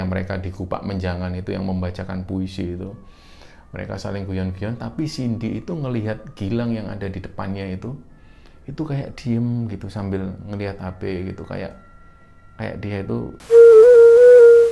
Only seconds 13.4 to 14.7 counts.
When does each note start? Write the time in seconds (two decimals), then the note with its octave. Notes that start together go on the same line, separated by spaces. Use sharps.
13.51 A#4
13.73 A4
13.84 B4
13.95 A#4
14.17 B4
14.39 A#4